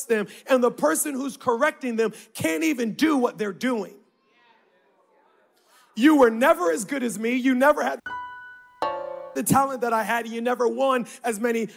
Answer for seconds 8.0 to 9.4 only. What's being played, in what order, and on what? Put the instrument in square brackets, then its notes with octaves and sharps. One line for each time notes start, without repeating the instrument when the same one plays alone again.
[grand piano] B5 F#6
[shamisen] F3 [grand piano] C#5 D5 C#6